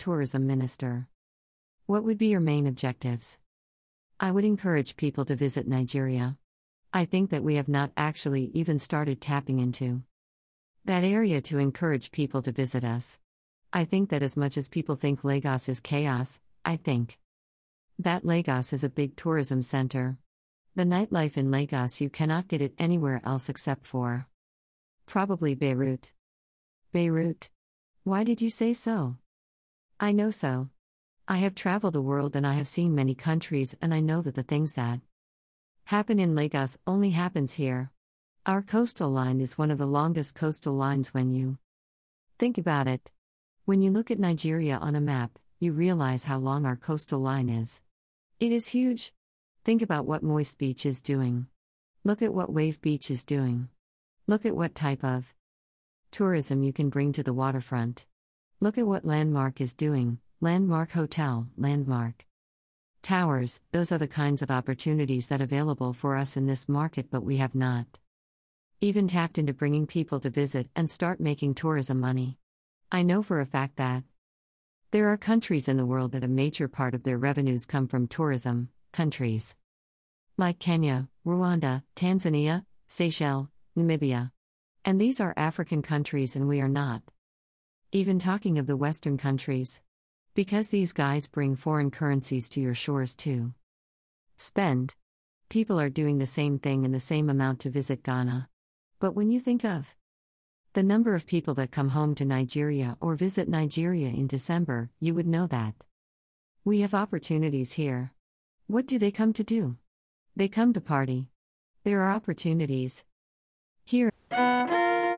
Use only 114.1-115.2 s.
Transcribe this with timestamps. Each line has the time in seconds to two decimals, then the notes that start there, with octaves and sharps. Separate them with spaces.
114.32 B3 F#5
114.67 F4 A#4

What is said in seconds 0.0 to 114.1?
tourism minister, what would be your main objectives? I would encourage people to visit Nigeria. I think that we have not actually even started tapping into that area to encourage people to visit us. I think that as much as people think Lagos is chaos, I think that Lagos is a big tourism center. The nightlife in Lagos, you cannot get it anywhere else except for Probably Beirut. Beirut. Why did you say so? I know so. I have traveled the world and I have seen many countries, and I know that the things that happen in Lagos only happens here. Our coastal line is one of the longest coastal lines when you think about it. When you look at Nigeria on a map, you realize how long our coastal line is. It is huge. Think about what Moist Beach is doing. Look at what Wave Beach is doing. Look at what type of tourism you can bring to the waterfront. Look at what Landmark is doing Landmark Hotel, Landmark Towers, those are the kinds of opportunities that are available for us in this market, but we have not even tapped into bringing people to visit and start making tourism money. I know for a fact that there are countries in the world that a major part of their revenues come from tourism, countries like Kenya, Rwanda, Tanzania, Seychelles, Namibia. And these are African countries, and we are not. Even talking of the Western countries. Because these guys bring foreign currencies to your shores too. Spend. People are doing the same thing in the same amount to visit Ghana. But when you think of the number of people that come home to Nigeria or visit Nigeria in December, you would know that. We have opportunities here. What do they come to do? They come to party. There are opportunities. Here